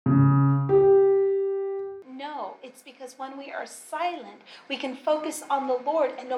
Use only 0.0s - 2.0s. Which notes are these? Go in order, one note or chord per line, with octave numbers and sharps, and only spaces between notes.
C#3
G4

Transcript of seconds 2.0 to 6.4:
No, it's because when we are silent, we can focus on the Lord, and no